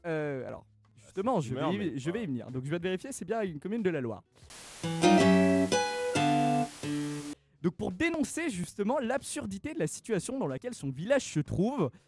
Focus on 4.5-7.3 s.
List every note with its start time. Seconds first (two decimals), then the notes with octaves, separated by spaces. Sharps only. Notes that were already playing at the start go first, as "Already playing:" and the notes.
4.83 E3
5.02 F#2 G3 D#4 F4 A#4 G5
5.18 F#2 C#4 G4 E5
5.72 B4 G#5
6.15 D3 B3 F5 A5
6.83 D3